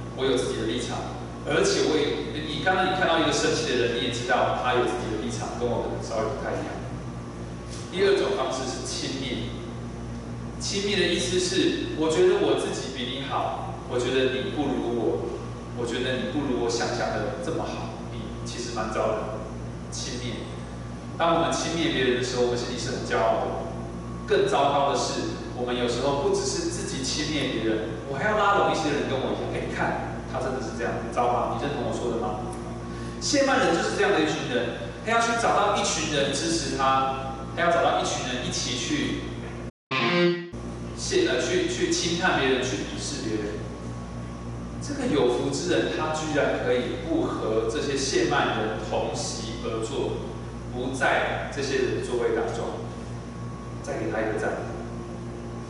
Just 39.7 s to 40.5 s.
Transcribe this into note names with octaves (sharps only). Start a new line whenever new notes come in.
C3
A#2
F3